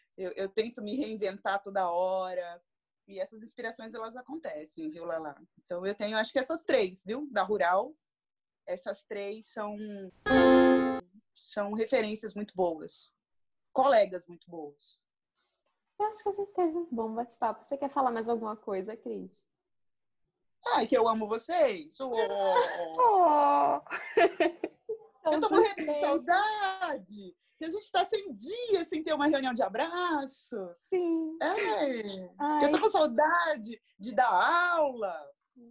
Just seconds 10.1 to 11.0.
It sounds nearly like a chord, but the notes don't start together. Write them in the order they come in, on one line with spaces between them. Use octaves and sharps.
G#4 C4 A4 F4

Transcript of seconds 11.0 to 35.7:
são referências muito boas. Colegas muito boas. Eu acho que a gente teve um bom bate-papo. Você quer falar mais alguma coisa, Cris? Ai, que eu amo vocês! Oh. oh. eu tô morrendo de saudade! Que a gente está sem dias sem ter uma reunião de abraço. Sim. É. Eu tô com saudade de dar aula.